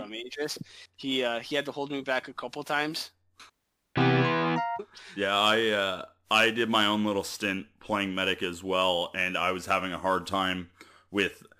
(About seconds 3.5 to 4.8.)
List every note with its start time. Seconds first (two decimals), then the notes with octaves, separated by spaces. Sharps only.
3.97 C3 E3 B3 G4
4.25 C6
4.56 F5 A#5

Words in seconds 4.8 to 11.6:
Yeah, I uh, I did my own little stint playing medic as well, and I was having a hard time with